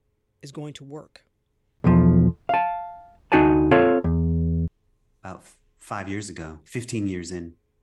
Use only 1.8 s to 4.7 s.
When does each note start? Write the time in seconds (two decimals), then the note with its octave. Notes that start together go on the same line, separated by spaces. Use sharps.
1.84 B1 E2 F3
2.49 F5 A5
3.32 D2 D#4 F#4 D5 G#5 A5
3.71 C4 F4 A4 C#5 F5
4.04 E2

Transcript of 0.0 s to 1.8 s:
is going to work.